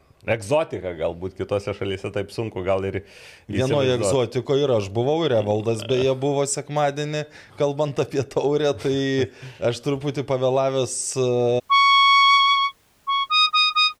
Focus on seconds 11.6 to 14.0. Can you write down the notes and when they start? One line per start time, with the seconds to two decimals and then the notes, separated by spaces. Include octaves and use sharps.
11.70 C#6
13.07 C#6
13.30 D#6
13.53 D#6
13.75 D#6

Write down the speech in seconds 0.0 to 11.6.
egzotika galbūt kitose šalyse taip sunku gal ir... Vienoje egzotikoje ir aš buvau, ir Evaldas beje buvo sekmadienį, kalbant apie taurę, tai aš truputį pavėlavęs e,